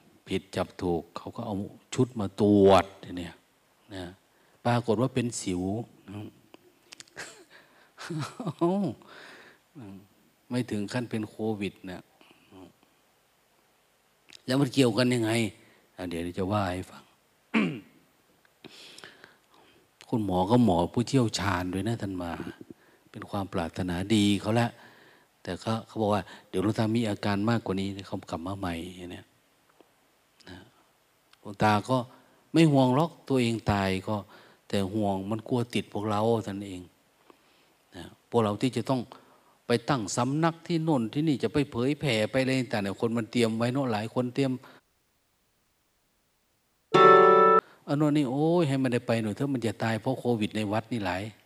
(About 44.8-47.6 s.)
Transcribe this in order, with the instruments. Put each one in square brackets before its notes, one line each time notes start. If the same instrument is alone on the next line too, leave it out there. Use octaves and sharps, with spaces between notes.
[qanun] F#3 G3 [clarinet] A4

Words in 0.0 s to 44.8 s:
ผิดจับถูก เขาก็เอาชุดมาตรวจเนี่ยนะปรากฏว่าเป็นสิวไม่ถึงขั้นเป็นโควิดนะแล้วมันเกี่ยวกันยังไงเดี๋ยวจะว่าให้ฟังคุณหมอก็หมอผู้เชี่ยวชาญด้วยนะท่านมาเป็นความปรารถนาดีเขาล้วแต่เขาเขาบอกว่า เดี๋ยวหลวงตามีอาการมากกว่านี้เขากลับมาใหม่เนี่ยหลวงตาก็ไม่ห่วงหรอกตัวเองตายก็แต่ห่วงมันกลัวติดพวกเราท่านเองนะพวกเราที่จะต้องไปตั้งสำนักที่น่นที่นี่จะไปเผยแผ่ไปอะไรต่างเนี่ยคนมันเตรียมไว้โน่นหลายคนเตรียม